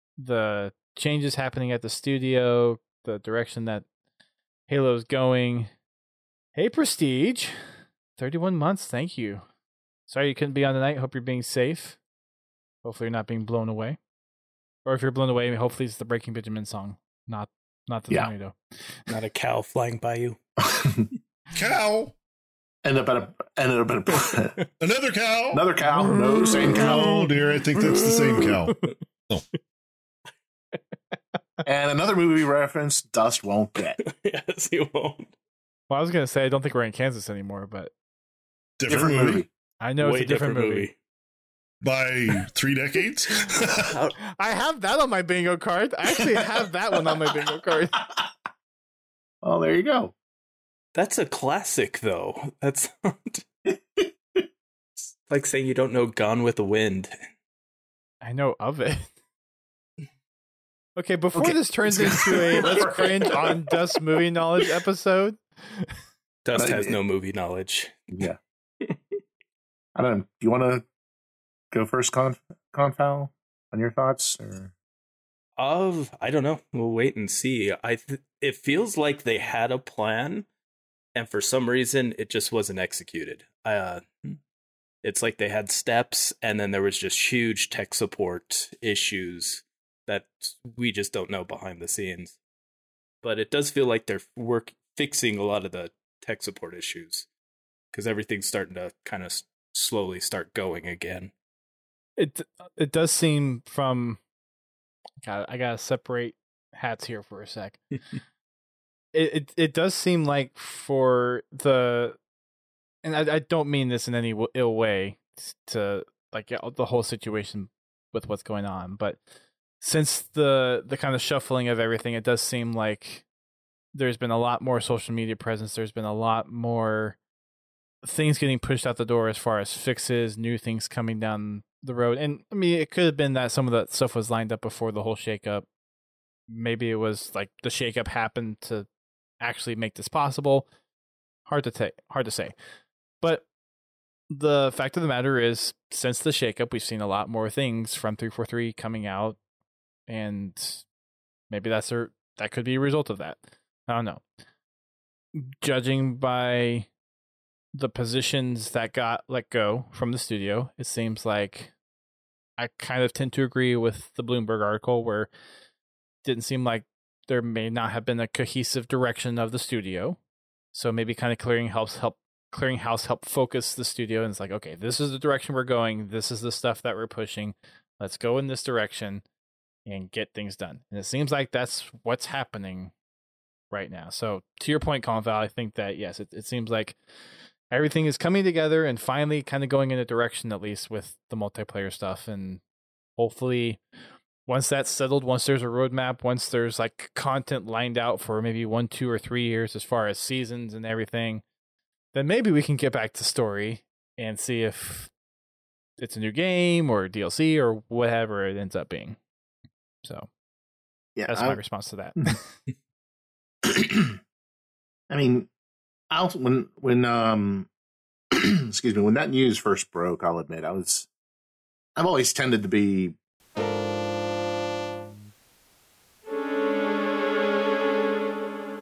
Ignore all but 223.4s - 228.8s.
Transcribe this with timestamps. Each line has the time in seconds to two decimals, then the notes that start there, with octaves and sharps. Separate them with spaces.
223.57 G#2 F3 D4 A4 A#4
226.27 G#3 C#4 D4 G#4 A4